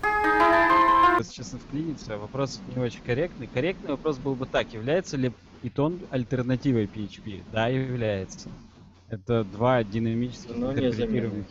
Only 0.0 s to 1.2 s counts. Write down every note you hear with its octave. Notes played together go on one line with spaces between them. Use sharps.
G#4
D#4
E4
A5
C5
C5
F4